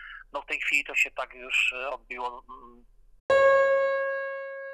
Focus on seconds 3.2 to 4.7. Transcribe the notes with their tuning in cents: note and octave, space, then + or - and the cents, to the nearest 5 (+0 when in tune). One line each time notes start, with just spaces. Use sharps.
C#5 -30